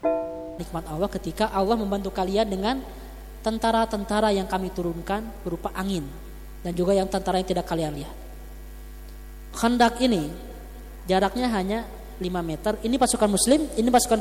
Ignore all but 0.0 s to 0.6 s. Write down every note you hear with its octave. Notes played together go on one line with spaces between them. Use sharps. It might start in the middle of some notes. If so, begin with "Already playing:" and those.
D#4 F#4 B4 E5 A5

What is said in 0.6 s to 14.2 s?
nikmat Allah ketika Allah membantu kalian dengan tentara-tentara yang kami turunkan berupa angin dan juga yang tentara yang tidak kalian lihat. Khandak ini jaraknya hanya 5 meter. Ini pasukan muslim, ini pasukan